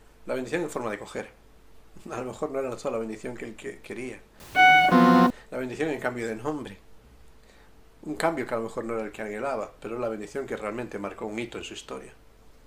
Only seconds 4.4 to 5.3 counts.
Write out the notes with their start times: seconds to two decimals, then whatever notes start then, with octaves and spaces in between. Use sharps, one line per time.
4.56 F#5
4.92 F3 F#3 B3 C4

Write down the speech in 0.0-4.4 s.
La bendición en forma de coger. A lo mejor no era toda la bendición que él quería.